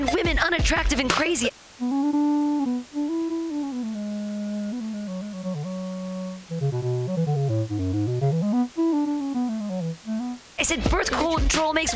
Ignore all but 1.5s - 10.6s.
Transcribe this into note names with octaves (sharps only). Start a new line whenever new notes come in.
B3
C#4
D4
D4
C#4
B3
D4
E4
E4
D4
C#4
B3
A3
G#3
B3
A3
G#3
F#3
G#3
F#3
F#3
D3
F#3
E3
C#3
B2
B2
F#3
E3
D3
C#3
A2
G#2
F#2
G#2
B2
C#3
E3
G#3
B3
E4
D4
D4
C#4
B3
A3
G#3
F#3
E3
A3
B3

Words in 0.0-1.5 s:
control makes con- women unattractive and crazy.